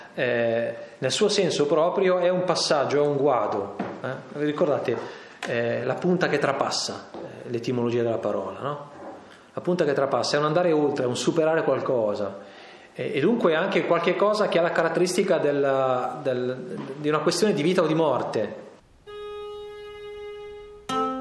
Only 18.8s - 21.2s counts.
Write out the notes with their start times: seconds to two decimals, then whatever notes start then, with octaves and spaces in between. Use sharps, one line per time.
19.07 G#4
20.89 C4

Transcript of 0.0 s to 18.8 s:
eh, nel suo senso proprio, è un passaggio, è un guado. Eh? Vi ricordate eh, la punta che trapassa? l'etimologia della parola, no? La punta che trapassa è un andare oltre, è un superare qualcosa. E, e dunque anche qualche cosa che ha la caratteristica della, del, di una questione di vita o di morte.